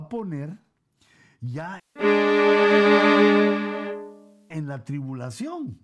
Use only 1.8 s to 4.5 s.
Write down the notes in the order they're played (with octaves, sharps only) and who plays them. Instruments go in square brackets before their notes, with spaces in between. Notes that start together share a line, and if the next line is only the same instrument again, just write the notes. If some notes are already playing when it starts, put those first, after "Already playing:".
[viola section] G#3 D4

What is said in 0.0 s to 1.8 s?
a poner ya